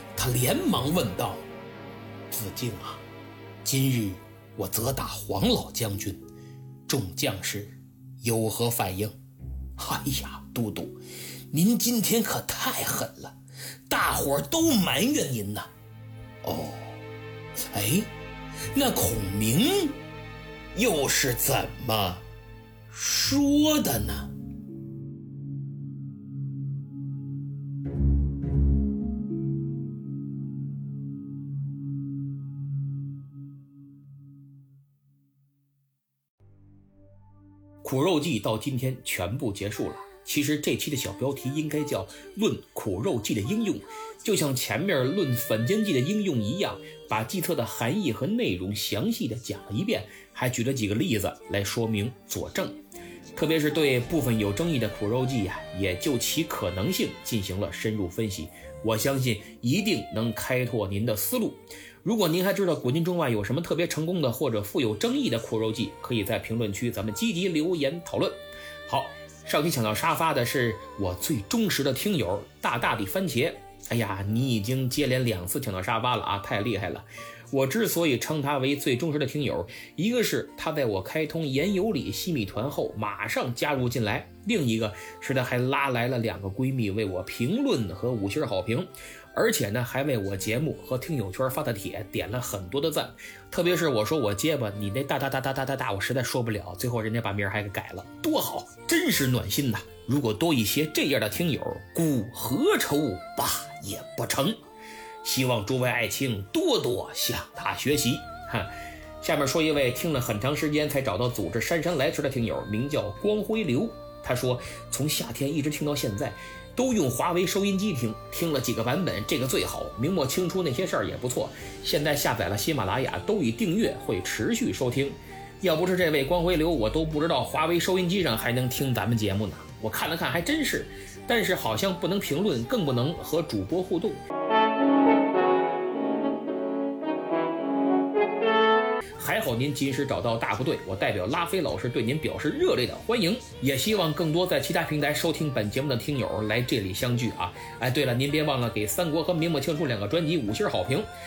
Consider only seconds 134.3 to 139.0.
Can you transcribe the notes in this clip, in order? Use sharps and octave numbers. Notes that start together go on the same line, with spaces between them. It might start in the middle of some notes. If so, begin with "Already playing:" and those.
Already playing: F#2 D#3 C#4
A3 A4
G#2 D#3 F#3 C#4
A3 A4
C#3 E3 F#3 B3 F#4
D#2 D#3 A3 C#4
C#4
A2 F#3 C#4 D#4
E2 D#3 F#3 C#4 D#4
E3 E4
F#2 E3 G#3 C#4
F#3 F#4
C#3 F#3 G#3 A3 G#4
A3 A4
B3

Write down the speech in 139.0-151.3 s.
还好您及时找到大部队，我代表拉菲老师对您表示热烈的欢迎。也希望更多在其他平台收听本节目的听友来这里相聚啊！哎，对了，您别忘了给《三国》和《明末清初》两个专辑五星好评。